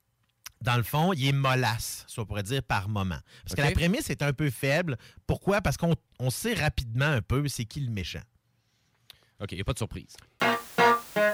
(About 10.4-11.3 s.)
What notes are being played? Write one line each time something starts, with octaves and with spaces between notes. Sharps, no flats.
A#2 A#3
A#2 A#3
G#3